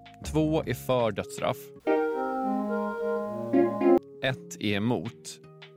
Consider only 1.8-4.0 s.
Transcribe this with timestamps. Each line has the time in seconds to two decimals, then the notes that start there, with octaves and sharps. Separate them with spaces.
1.87 D#4 G4 A#4
2.14 C4
2.43 G#3
2.69 A#4
2.98 G#3
3.26 A#2
3.53 G#3 C#4 F4
3.81 C4 C#4 F4